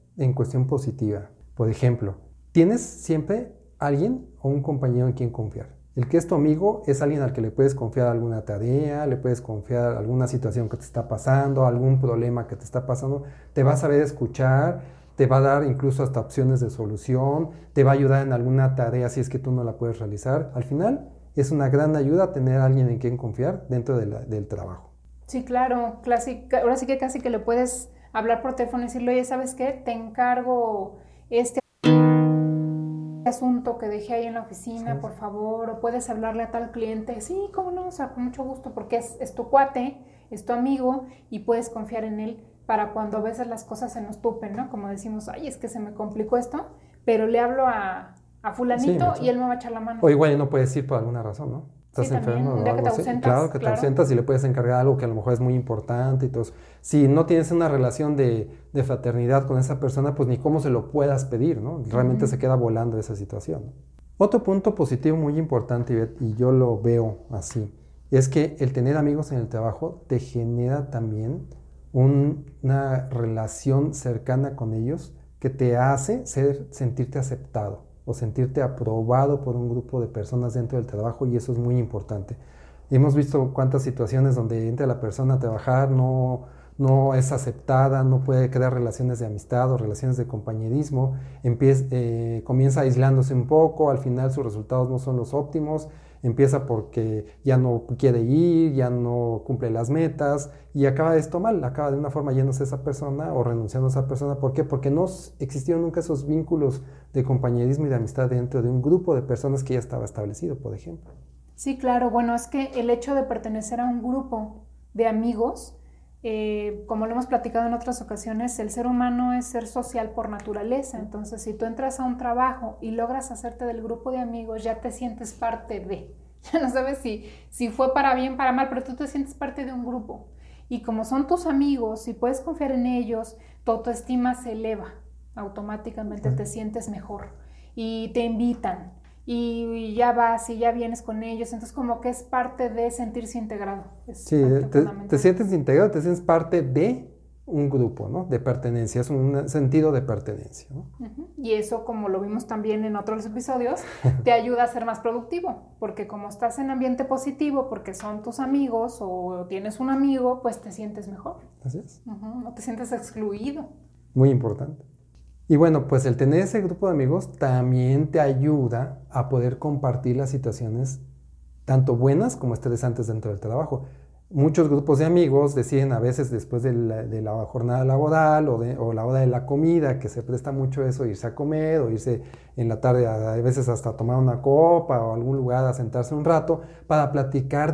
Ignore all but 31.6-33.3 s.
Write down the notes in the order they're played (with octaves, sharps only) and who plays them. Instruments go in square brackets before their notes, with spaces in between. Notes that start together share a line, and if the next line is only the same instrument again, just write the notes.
[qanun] D#3 B3